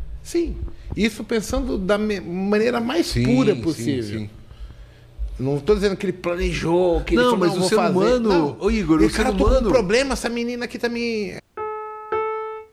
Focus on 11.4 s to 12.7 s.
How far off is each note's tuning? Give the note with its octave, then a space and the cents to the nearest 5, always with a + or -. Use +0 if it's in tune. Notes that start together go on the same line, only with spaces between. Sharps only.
A4 -40
A4 -10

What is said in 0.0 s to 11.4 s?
Sim. Isso pensando da maneira mais Sim, pura sim, possível. sim. Não tô dizendo que ele planejou, que Não, ele falou, mas o vou ser fazer. humano- Não. Ô, Igor, o ser cara, tô com humano- um problema, essa menina aqui tá me...